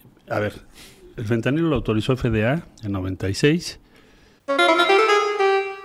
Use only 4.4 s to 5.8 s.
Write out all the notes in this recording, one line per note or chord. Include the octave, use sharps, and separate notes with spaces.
C#4
F4
E4
F4
G4
A4
G#4
G4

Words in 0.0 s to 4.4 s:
A ver, el fentanilo lo autorizó FDA en 96.